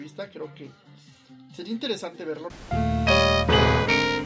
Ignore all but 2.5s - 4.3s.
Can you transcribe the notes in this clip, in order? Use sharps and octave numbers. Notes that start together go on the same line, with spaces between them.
D#2 A#2 A3 F5
G3 C#5 D#5 D#7
D#1 G#2 C3 G#4 B4 F#7
D3 C4 A#4 C#7 D7